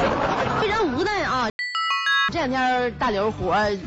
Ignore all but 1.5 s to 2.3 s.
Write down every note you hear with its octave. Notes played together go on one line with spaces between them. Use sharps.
B6
E6
C#6
G#6